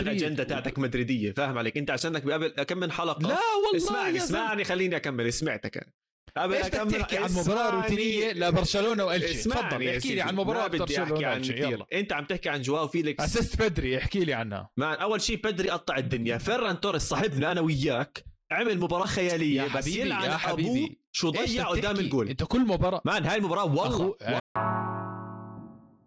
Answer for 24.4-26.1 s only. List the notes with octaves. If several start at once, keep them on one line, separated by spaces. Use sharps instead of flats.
A2 C#3 F#3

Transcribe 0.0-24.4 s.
الأجندة تاعتك مدريدية فاهم عليك. أنت عشانك بقبل أكمل حلقة. لا والله اسمعني. اسمعني خليني أكمل. سمعتك. قبل تحكي عن مباراة. روتينية لبرشلونة إسمعني تفضل يا احكي. لي عن مباراة بدي برشلونة يلا أنت عم تحكي عن جواو فيليكس assist بدري احكي لي عنها man أول شيء بدري قطع الدنيا فيران توريس صاحبنا أنا وياك عمل مباراة خيالية يا بس يلعن يا حبيبي. شو ضيع قدام؟ الجول أنت كل مباراه man هاي المباراة والله أخو- آه.